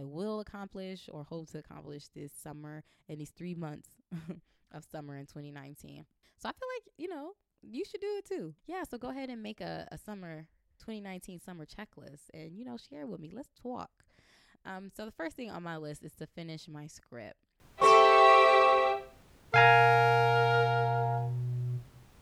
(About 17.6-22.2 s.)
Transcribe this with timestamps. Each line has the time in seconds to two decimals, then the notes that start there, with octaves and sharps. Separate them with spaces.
17.81 C4 G4 A4 E5 C#6
19.54 B2 A#4 F5 G#5 A#5